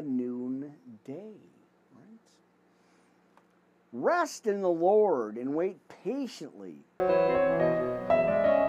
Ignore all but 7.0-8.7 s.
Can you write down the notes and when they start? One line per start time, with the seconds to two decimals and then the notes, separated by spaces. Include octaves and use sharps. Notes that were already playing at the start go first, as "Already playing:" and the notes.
Already playing: F#3 C5 F#5
7.09 E3 C#5
7.26 C4
7.35 C#5
7.43 E3
7.60 B2 D#5
7.77 B2
7.94 F#3
8.10 E2 E5
8.27 G#3 D5
8.44 C#4 D#5